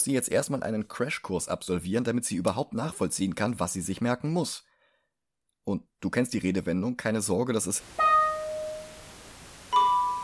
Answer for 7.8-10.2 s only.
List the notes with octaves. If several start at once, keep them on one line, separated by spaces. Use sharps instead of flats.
D#5
B5 D6